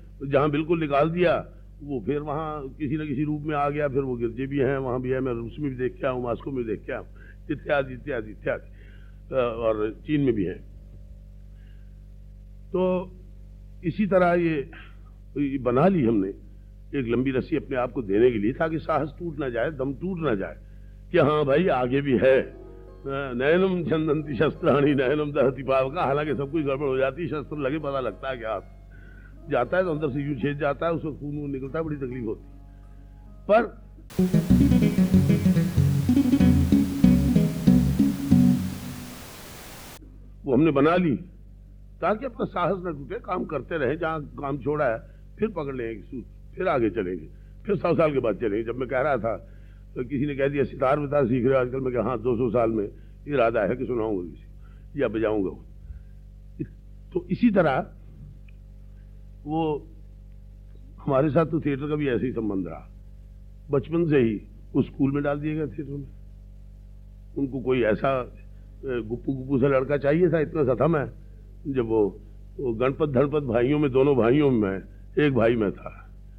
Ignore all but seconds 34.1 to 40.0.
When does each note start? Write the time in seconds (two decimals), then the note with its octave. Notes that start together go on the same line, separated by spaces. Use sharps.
34.19 F#3
34.34 E3 G#3
34.50 C#2 B2 F#3 B3
34.61 G#3 C#4
34.71 F#3 B3
34.81 E3 G#3
34.98 F#3
35.13 F#2 F#3
35.16 C#3
35.29 E3 G#3
35.45 F#3
35.56 E3
35.77 F#2 C#3
36.09 B3
36.16 C#4
36.24 B3
36.32 C#4
36.40 E2 C#3 F#3 B3
36.72 G#3 C#4
37.04 C#2 C#3 F#3 B3
37.28 B3
37.35 E3 G#3
37.67 C#2 C#3 F#3 B3
37.99 G#3 C#4
38.30 F#2 C#3 F#3 B3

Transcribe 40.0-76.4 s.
वो हमने बना ली। ताकि अपना साहस न टूटे, काम करते रहे, जहाँ काम छोड़ा है, फिर पकड़ लेंगे फिर आगे चलेंगे। फिर सौ साल के बाद चलेंगे। जब मैं कह रहा था तो किसी ने कह दिया, सितार वितार सीख रहे हो आजकल? मैं कहा हाँ दो सौ साल में, इरादा है कि सुनाऊँगा किसी या बजाऊँगा तो इसी तरह वो हमारे साथ तो थिएटर का भी ऐसे ही संबंध रहा। बचपन से ही उस स्कूल में डाल दिए गए थिएटर में। उनको कोई ऐसा गुप्पू गुप्पू सा लड़का चाहिए था इतना सा था मैं जब वो, वो गणपत धनपत भाइयों में दोनों भाइयों में एक भाई में था।